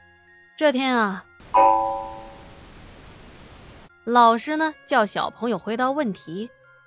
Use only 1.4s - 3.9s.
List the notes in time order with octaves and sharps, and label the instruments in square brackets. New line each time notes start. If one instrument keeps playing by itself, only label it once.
[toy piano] E4 C#5 G5 A5 B5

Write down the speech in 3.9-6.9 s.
老师呢叫小朋友回答问题，